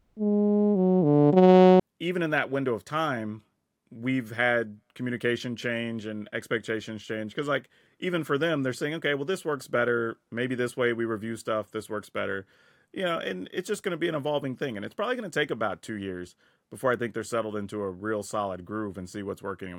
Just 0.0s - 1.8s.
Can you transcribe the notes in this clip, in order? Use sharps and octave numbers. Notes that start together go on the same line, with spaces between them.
G#3
F#3
D3
F#3